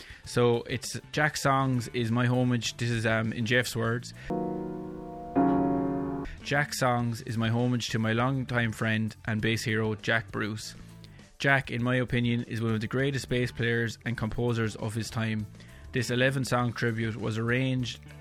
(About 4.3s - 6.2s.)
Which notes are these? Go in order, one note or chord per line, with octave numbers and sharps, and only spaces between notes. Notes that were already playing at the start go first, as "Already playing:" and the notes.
Already playing: D#3 F#3 A#3 F4 B4
D#2 C#3 F#3 C#4 F4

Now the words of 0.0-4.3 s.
So it's Jack Songs is my homage. This is um, in Jeff's words.